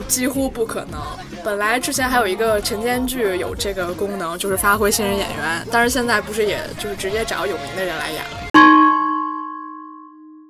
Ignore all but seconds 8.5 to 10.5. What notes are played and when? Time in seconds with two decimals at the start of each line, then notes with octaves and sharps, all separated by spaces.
8.54 D#4 C6 C#6 G#6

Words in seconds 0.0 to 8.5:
几乎不可能。本来之前还有一个晨间剧有这个功能，就是发挥新人演员，但是现在不是也就是直接找有名的人来演了。